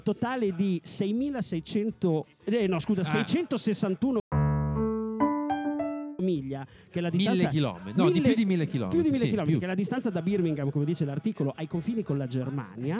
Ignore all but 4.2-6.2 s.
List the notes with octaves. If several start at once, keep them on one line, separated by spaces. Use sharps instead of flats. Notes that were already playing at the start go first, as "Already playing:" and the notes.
D2
A3
D4 B5
G5
D4
E5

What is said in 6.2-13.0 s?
miglia che è la distanza Mille chilometri. No, di più di mille chilometri, più di mille sì, chilometri più. che è la distanza da Birmingham come dice l'articolo ai confini con la Germania